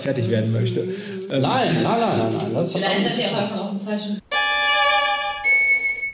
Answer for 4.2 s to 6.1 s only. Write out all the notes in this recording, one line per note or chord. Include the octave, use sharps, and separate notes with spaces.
D5 G#5
C#7